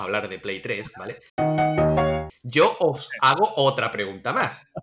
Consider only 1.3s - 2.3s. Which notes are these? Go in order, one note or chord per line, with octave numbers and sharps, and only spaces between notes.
D#3 D#5 F#5
D#5 F#5
D#2 D#5
C#5 F5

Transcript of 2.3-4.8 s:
Yo os hago otra pregunta más,